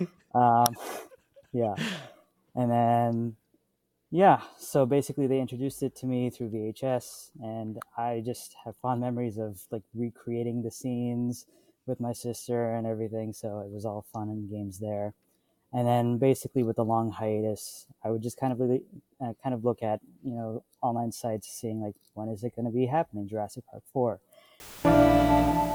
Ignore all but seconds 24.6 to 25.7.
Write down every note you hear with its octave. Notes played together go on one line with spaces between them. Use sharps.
A#1 E3 D4 E4 D5 F5 A5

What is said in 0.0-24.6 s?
um, yeah. And then, yeah, so basically they introduced it to me through VHS, and I just have fond memories of like recreating the scenes with my sister and everything. So it was all fun and games there. And then basically with the long hiatus, I would just kind of really, uh, kind of look at you know online sites, seeing like when is it going to be happening, Jurassic Park four.